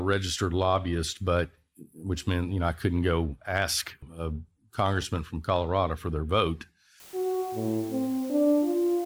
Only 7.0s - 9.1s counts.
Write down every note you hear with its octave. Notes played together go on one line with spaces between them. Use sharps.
F#4
A2
C4
D4
F4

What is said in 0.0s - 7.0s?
registered lobbyist, but which meant you know I couldn't go ask a congressman from Colorado for their vote,